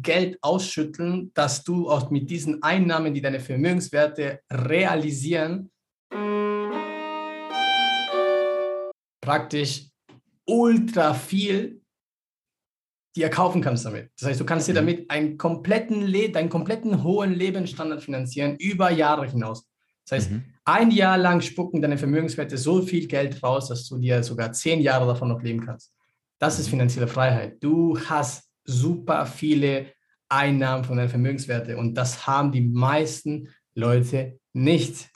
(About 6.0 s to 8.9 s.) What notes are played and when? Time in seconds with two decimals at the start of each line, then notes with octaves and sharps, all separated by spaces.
6.11 G#3
6.72 D#4
7.51 G5
8.09 F#4 D5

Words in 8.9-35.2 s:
praktisch ultra viel dir kaufen kannst damit. Das heißt, du kannst dir mhm. damit einen kompletten, Le deinen kompletten hohen Lebensstandard finanzieren über Jahre hinaus. Das heißt, mhm. ein Jahr lang spucken deine Vermögenswerte so viel Geld raus, dass du dir sogar zehn Jahre davon noch leben kannst. Das ist finanzielle Freiheit. Du hast super viele Einnahmen von deinen Vermögenswerten und das haben die meisten Leute nicht.